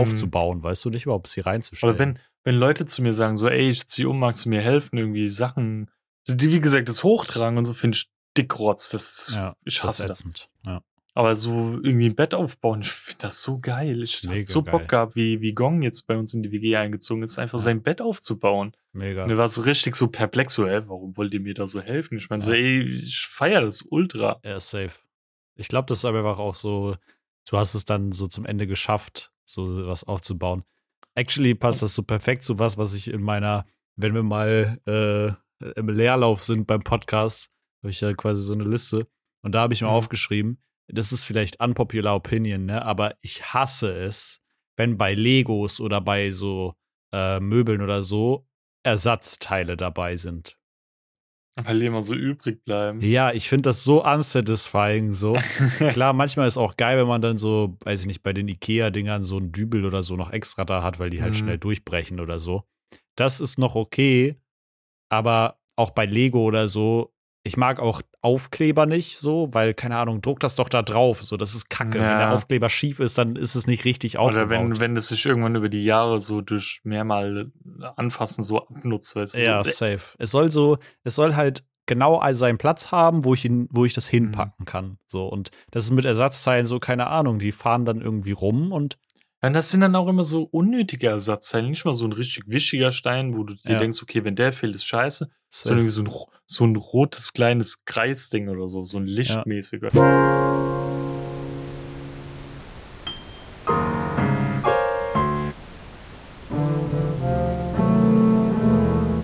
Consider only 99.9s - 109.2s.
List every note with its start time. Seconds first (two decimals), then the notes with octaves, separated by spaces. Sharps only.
99.94 C#3 C#4 F4 A#4 C5
103.07 G7
103.67 F#1 D#2 A#4 A#5 C6 D#6
104.17 C2 G#2 C#3
104.64 A#4 C5 C#5 F5 G#5 D6
105.15 D2 C6
106.51 D3 E3
106.88 F1 D3 E3
107.20 D2 C3 F3
107.75 C3 D#3 E3 F#3 A3
108.55 D#2 B2 E3 G#3 A3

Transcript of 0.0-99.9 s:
aufzubauen, weißt du nicht überhaupt, es hier reinzustellen. Oder wenn, wenn Leute zu mir sagen, so, ey, ich zieh um, magst du mir helfen, irgendwie Sachen, so, die, wie gesagt, das Hochtragen und so, finde ich dickrotz, das, ja, ich das hasse ist das. ätzend. Ja. Aber so irgendwie ein Bett aufbauen, ich finde das so geil. Ich Mega hab so geil. Bock gehabt, wie, wie Gong jetzt bei uns in die WG eingezogen ist, einfach Ja. sein Bett aufzubauen. Mega. Und er war so richtig so perplex, so, hä, warum wollt ihr mir da so helfen? Ich meine, so, Ja. ey, ich feier das ultra. Ja, safe. Ich glaube, das ist aber einfach auch so, du hast es dann so zum Ende geschafft, so was aufzubauen. Actually passt das so perfekt zu was, was ich in meiner, wenn wir mal äh, im Leerlauf sind beim Podcast, habe ich ja quasi so eine Liste. Und da habe ich mir Mhm. aufgeschrieben, das ist vielleicht unpopular opinion, ne? Aber ich hasse es, wenn bei Legos oder bei so äh, Möbeln oder so Ersatzteile dabei sind. Weil die immer so übrig bleiben. Ja, ich finde das so unsatisfying so. Klar, manchmal ist auch geil, wenn man dann so, weiß ich nicht, bei den Ikea-Dingern so ein Dübel oder so noch extra da hat, weil die halt Mhm. schnell durchbrechen oder so. Das ist noch okay, aber auch bei Lego oder so, ich mag auch Aufkleber nicht so, weil, keine Ahnung, druck das doch da drauf. So, das ist kacke. Wenn Ja. der Aufkleber schief ist, dann ist es nicht richtig aufgebaut. Oder wenn, wenn das sich irgendwann über die Jahre so durch mehrmal anfassen so abnutzt, weißt du. ja, so, safe. Es soll so, es soll halt genau all seinen Platz haben, wo ich ihn, wo ich das Mhm. hinpacken kann. So und das ist mit Ersatzteilen so keine Ahnung. Die fahren dann irgendwie rum und Ja, das sind dann auch immer so unnötige Ersatzteile. Nicht mal so ein richtig wischiger Stein, wo du dir Ja. denkst, okay, wenn der fehlt, ist scheiße. So, irgendwie so, ein, so ein rotes kleines Kreisding oder so, so ein lichtmäßiger.